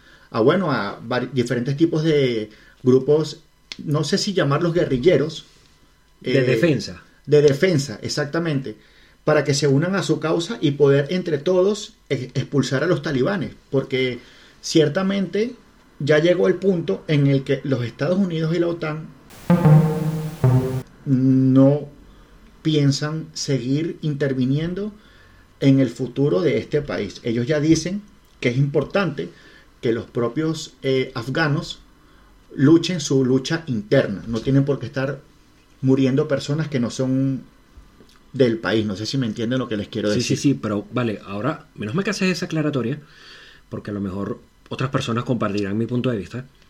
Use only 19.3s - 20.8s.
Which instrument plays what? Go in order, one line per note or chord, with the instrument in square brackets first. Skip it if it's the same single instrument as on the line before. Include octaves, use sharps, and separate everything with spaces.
[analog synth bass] F3
D#3
C3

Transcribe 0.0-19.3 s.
a, bueno, a diferentes tipos de grupos, no sé si llamarlos guerrilleros. De eh, defensa. De defensa, exactamente. Para que se unan a su causa y poder entre todos ex- expulsar a los talibanes. Porque ciertamente ya llegó el punto en el que los Estados Unidos y la OTAN